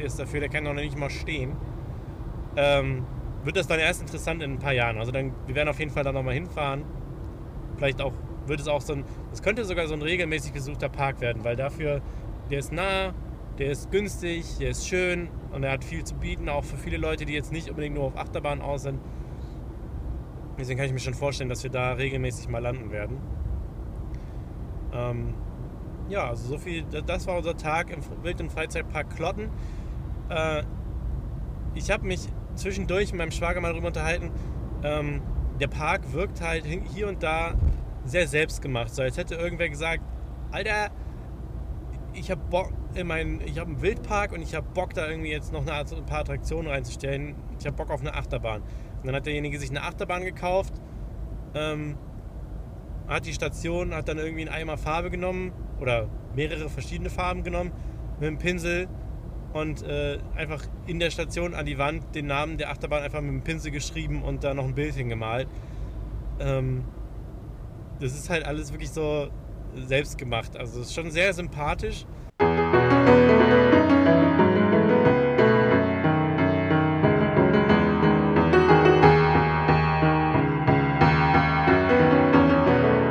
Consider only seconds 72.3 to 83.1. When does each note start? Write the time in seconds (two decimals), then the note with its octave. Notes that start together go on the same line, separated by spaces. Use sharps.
72.40 E2 G#4
72.57 G#4
72.73 B2 F#4
72.90 C#4
73.07 E2 B3
73.29 A3
73.40 B2
73.51 B3
73.72 F#2 D#4
73.89 C#4
74.06 E3 E4
74.22 D#4
74.39 G#2 F#3
74.55 G#3
74.72 E3 A3
74.89 B3
75.05 C#2 B3
75.38 B2 A3
75.71 F#2
76.04 D#3
76.38 F#2
76.70 D#3
77.03 C#2 G#3
77.21 G#3
77.36 C#2 F#3
77.53 G#3
77.69 E2 G#3
78.02 D#3 G#3
78.36 E2
78.53 F#4
78.68 D#3 G#4
78.85 F#4
79.02 D#2 G#4
79.35 D#2
79.68 D#2
80.02 D#3
80.34 C#2
80.67 C#2
81.01 D#2
81.34 D#2
81.67 F#2 F#4
81.89 B3
82.00 D#3
82.11 C#4
82.33 E2 C#4
82.49 C#4
82.66 B2 B3
82.83 A3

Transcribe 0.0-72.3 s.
ist dafür, der kann noch nicht mal stehen, ähm, wird das dann erst interessant in ein paar Jahren. Also dann, wir werden auf jeden Fall da nochmal hinfahren. Vielleicht auch wird es auch so ein, es könnte sogar so ein regelmäßig besuchter Park werden, weil dafür der ist nah, der ist günstig, der ist schön und er hat viel zu bieten, auch für viele Leute, die jetzt nicht unbedingt nur auf Achterbahn aus sind. Deswegen kann ich mir schon vorstellen, dass wir da regelmäßig mal landen werden. Ähm, ja, also so viel, das war unser Tag im Wild- und Freizeitpark Klotten. Äh, ich habe mich zwischendurch mit meinem Schwager mal darüber unterhalten. Ähm, der Park wirkt halt hier und da sehr selbstgemacht. So als hätte irgendwer gesagt, Alter, ich habe Bock in meinen, ich habe einen Wildpark und ich habe Bock da irgendwie jetzt noch eine, ein paar Attraktionen reinzustellen. Ich habe Bock auf eine Achterbahn. Und dann hat derjenige sich eine Achterbahn gekauft, ähm, hat die Station, hat dann irgendwie einen Eimer Farbe genommen oder mehrere verschiedene Farben genommen mit einem Pinsel und äh, einfach in der Station an die Wand den Namen der Achterbahn einfach mit einem Pinsel geschrieben und da noch ein Bild hingemalt. Ähm, das ist halt alles wirklich so selbst gemacht. Also es ist schon sehr sympathisch,